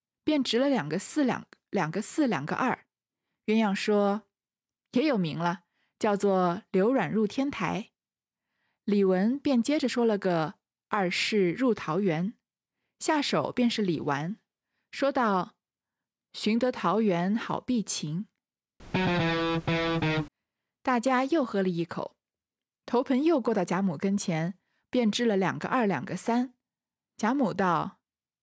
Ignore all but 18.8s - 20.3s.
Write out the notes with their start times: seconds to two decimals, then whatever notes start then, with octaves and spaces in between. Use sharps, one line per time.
18.95 F#3
19.07 F3
19.20 E3
19.68 E3
20.03 D#3